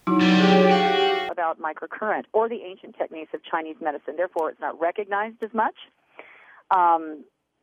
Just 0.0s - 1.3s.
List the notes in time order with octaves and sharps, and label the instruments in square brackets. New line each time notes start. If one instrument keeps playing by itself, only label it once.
[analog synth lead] F#3 [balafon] D#4 E4 F#4
[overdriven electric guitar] G3 B3
[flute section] G4 G5 [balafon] G#4 C#5
[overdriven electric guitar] F#4 [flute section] F5
[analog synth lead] G4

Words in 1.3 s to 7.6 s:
about microcurrent or the ancient techniques of Chinese medicine. Therefore, it's not recognized as much. Um,